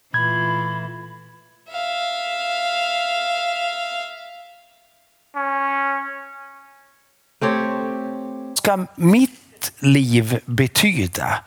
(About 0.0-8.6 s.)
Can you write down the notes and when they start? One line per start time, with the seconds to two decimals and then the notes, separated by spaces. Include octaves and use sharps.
0.14 A#2 E3 A3 F4 B5 G#6
1.71 E5 F5
5.36 C#4
7.41 A3 C4 G4 C#5